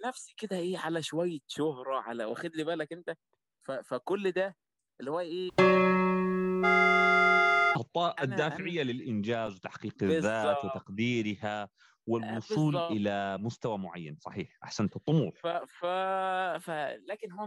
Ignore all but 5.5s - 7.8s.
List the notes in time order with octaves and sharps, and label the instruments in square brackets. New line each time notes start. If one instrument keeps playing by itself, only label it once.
[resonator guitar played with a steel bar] F#3
[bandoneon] G#4 F5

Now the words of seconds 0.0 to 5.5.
نفسي كده إيه على شوية شهرة على واخد لي بالك أنت؟ فكل ده اللي هو إيه